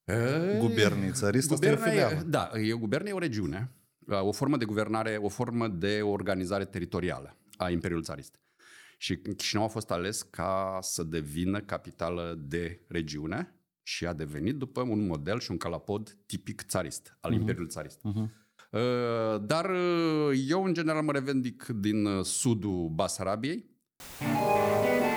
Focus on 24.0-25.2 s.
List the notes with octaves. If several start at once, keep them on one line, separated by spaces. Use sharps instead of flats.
A#2 D3
D#3 G3 G#3 G#5
G#2
B3
F#4 A4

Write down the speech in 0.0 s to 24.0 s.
Gubernii țaristă asta e o filială. Da, e o guberne, e o regiune, uh, o formă de guvernare, o formă de organizare teritorială a Imperiului Țarist. Și Chișinău a fost ales ca să devină capitală de regiune și a devenit după un model și un calapod tipic țarist, al uh-huh. Imperiului Țarist. Uh-huh. Uh, dar uh, eu, în general, mă revendic din uh, sudul Basarabiei,